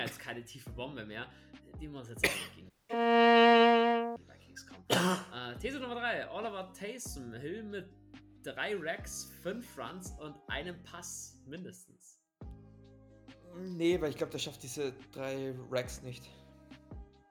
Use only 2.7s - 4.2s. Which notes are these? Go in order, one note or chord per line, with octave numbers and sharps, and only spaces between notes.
A#3